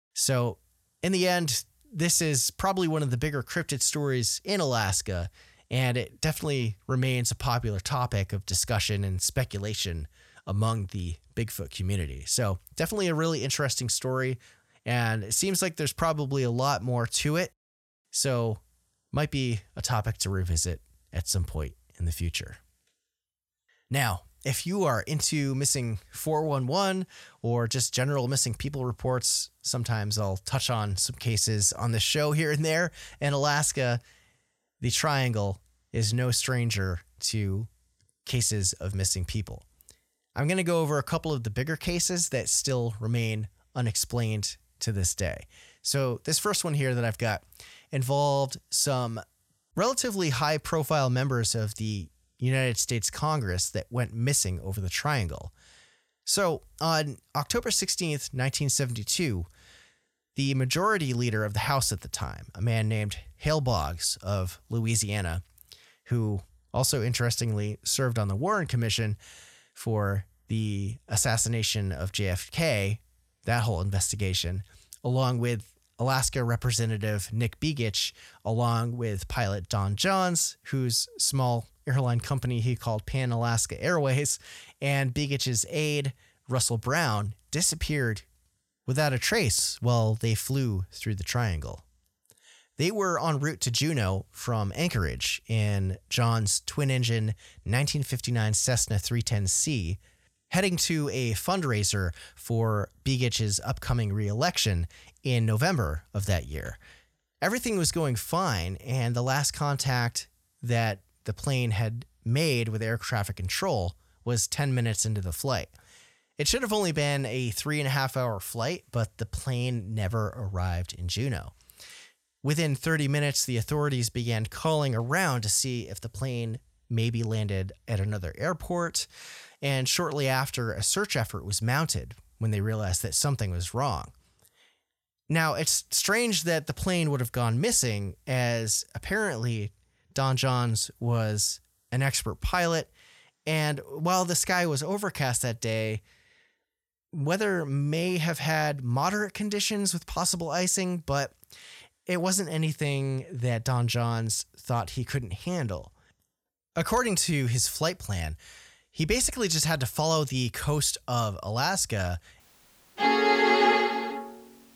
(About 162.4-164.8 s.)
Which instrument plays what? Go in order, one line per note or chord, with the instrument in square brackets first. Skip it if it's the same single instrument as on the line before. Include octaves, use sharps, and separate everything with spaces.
[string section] A#3 C#4 F#4 G#4 A4